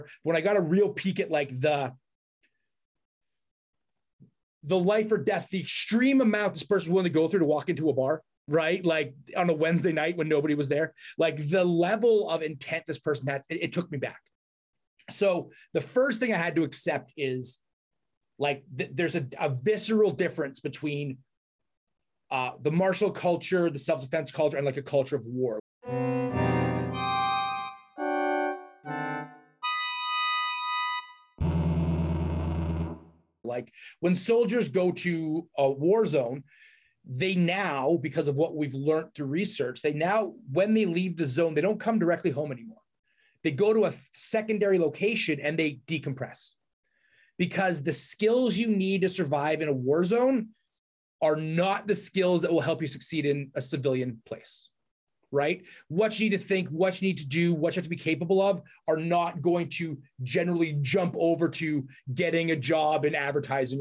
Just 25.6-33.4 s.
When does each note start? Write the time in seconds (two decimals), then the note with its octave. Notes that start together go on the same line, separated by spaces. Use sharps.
25.85 C3 B3
26.31 F2 B2 D#3 G3 D#4
26.94 G5 C6 D6 D#6
27.98 D4 F#4 C#5 F#5 G5
28.86 D3 D#3 C4 F#5 A5
29.64 B5 D#6
31.40 E2 D3 E3 F3